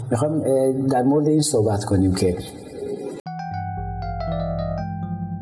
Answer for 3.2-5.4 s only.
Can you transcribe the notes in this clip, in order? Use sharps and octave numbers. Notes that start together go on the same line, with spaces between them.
E3 F#5
G5
G2 F#5
A1
A1 F5
E5
E3 D5
D#5
G2
D#5
G#3 G5
F3